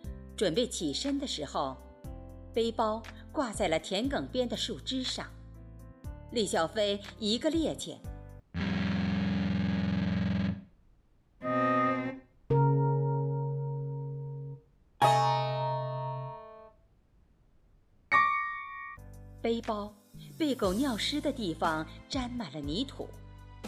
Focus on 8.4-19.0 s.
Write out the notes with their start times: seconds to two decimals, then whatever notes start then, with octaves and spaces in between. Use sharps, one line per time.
8.56 F2 G3
11.45 B2 C4 D#5
12.50 C#3 A#4
15.02 C3 A3 D#5 G#5 A#5
18.12 C#6 D6 A#6 C#7